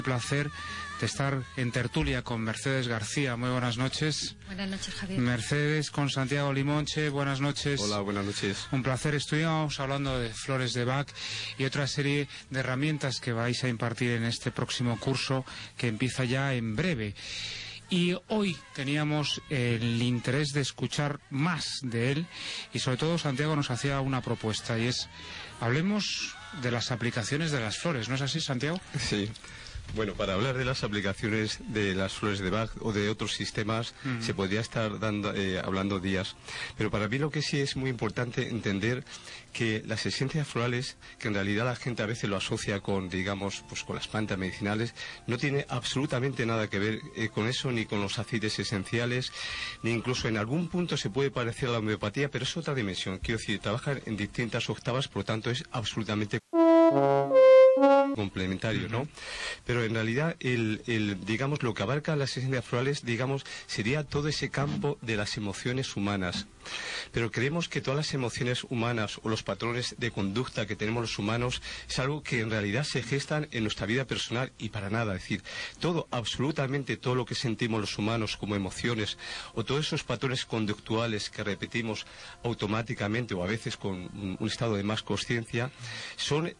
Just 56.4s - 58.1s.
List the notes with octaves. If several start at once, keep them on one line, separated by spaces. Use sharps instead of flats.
E4
C#3
C5
C#4